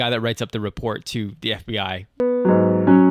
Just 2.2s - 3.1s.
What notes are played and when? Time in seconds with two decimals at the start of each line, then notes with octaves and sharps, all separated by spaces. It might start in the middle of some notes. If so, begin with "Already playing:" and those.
Already playing: B3
2.45 G#2 F#3
2.87 F#3 C#4